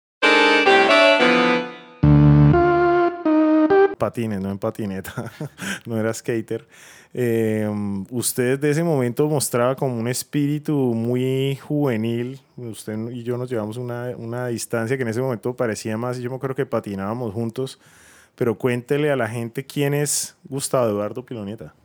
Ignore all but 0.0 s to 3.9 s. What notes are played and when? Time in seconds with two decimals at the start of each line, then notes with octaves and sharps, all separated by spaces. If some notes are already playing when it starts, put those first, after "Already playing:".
0.23 G#3 D4 D#4 A4 A#4 C5
0.66 A2 C3 G3 G4
0.89 D4 C#5 E5
1.19 D3 E3 F3 B3
2.03 D2
2.53 F4
3.25 D#4
3.70 G4